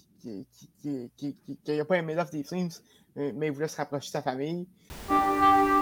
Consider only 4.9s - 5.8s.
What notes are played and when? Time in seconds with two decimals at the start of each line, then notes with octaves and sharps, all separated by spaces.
5.10 D4 G4
5.42 G4